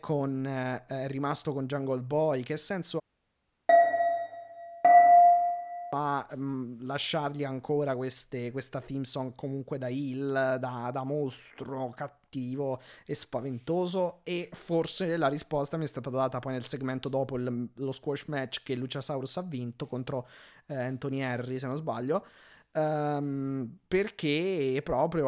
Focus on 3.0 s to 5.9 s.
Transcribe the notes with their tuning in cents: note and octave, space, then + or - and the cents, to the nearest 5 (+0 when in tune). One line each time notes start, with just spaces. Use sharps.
F5 -40
F5 +5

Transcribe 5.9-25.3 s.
ha mh, mm, lasciargli ancora queste, questa theme song comunque da heel, da, da, mostro cattivo e spaventoso? E forse la risposta mi è stata data poi nel segmento dopo il, lo squash match che Luciasaurus ha vinto contro eh, Anthony Henry, se non sbaglio. Um, perché proprio